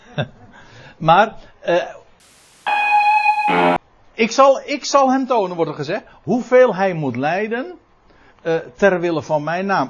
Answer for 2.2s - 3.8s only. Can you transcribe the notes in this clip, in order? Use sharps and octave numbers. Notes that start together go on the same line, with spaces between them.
G#5
F2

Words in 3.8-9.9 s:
ik, zal, ik zal hem tonen, wordt er gezegd, hoeveel hij moet lijden uh, ter wille van mijn naam.